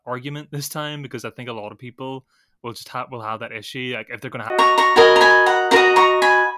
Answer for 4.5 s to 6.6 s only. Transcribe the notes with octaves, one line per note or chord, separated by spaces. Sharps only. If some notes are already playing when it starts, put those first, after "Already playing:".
Already playing: F#4 D#5
A#5 C#6
A#5 C#6
F#4 A#4 D#5 G#5 B5
A#5
G#5 B5
F#5 A#5
F#4 A#4 D#5 F#5 A#5
A#5 C#6
G#5 B5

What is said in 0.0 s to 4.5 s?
argument this time, because I think a lot of people will just have will have that issue. Like if they're going to